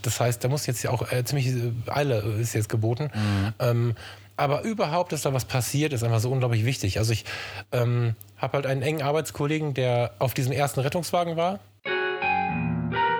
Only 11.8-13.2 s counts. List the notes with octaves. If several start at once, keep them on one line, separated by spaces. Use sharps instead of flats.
F#4 G#4 C#5
F#2 G#4 G5 G#5
E2 A#2
G4 A#4 B4 A#5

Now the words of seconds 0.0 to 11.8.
Das heißt, da muss jetzt ja auch äh, ziemlich äh, Eile ist jetzt geboten. Mhm. Ähm, aber überhaupt, dass da was passiert, ist einfach so unglaublich wichtig. Also ich ähm, habe halt einen engen Arbeitskollegen, der auf diesem ersten Rettungswagen war.